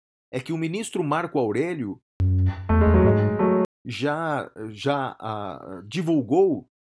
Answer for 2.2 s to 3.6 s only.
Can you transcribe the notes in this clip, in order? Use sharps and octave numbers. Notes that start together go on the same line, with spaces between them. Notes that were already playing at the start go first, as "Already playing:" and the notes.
Already playing: F#2
E2 A3
G#3
E2
F#3
G#2 G#3
F#3 A3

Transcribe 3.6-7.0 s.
já, já ah, divulgou